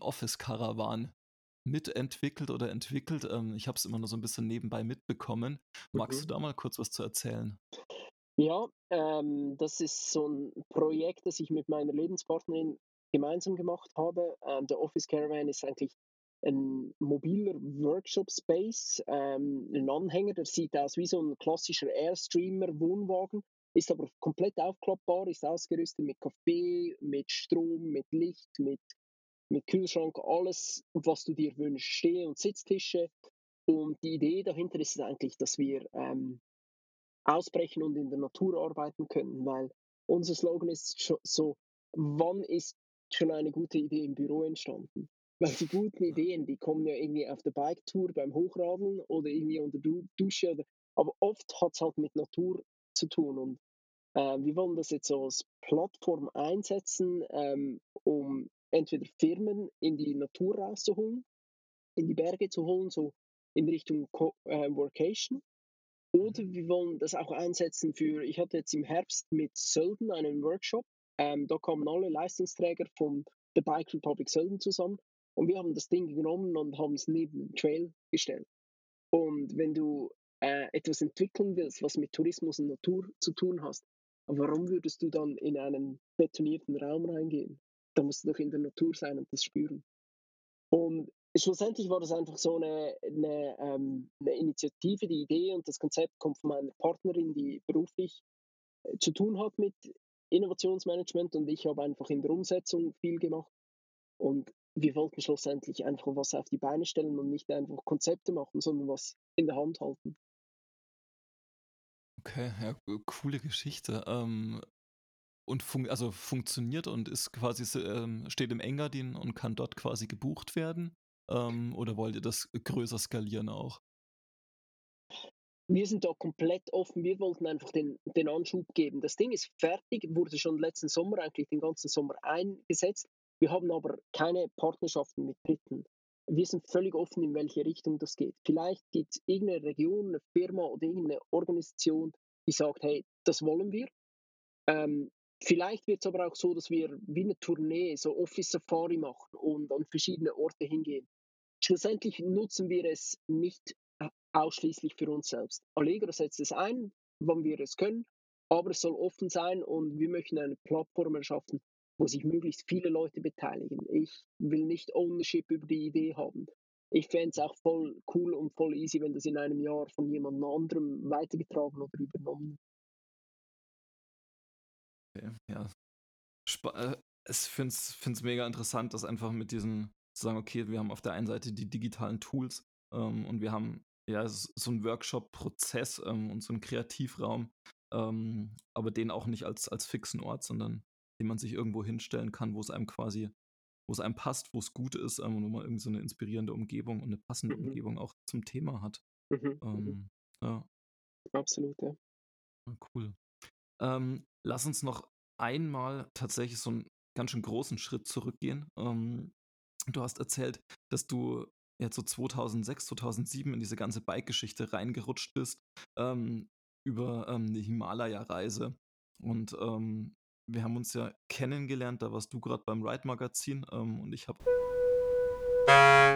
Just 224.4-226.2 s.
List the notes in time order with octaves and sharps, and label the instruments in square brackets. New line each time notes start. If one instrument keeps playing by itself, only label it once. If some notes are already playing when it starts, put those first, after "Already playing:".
[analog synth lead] B4
[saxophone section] C#3